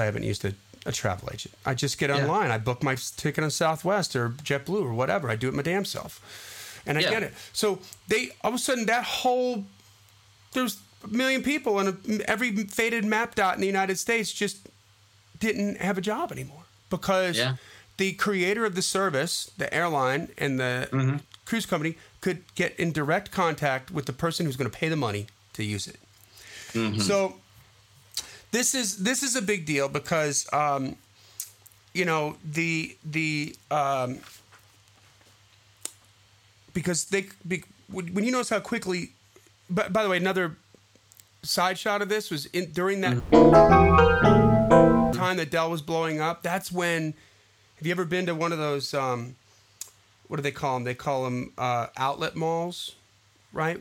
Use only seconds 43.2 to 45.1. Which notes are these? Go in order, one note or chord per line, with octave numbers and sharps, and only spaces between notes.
D#3 A#3 D4 E4 F4 B4
E4 G#4 C5 E5 G#5
E2 F3 G4 G5 C#6 D#6
A#4 B4 D#6 F6 G6
A#2 D#3 G3 A3 G#4 E5
E3 A#3 B4 C5 E5 G5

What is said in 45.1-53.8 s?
that time that Dell was blowing up. That's when. Have you ever been to one of those? Um, what do they call them? They call them uh, outlet malls, right?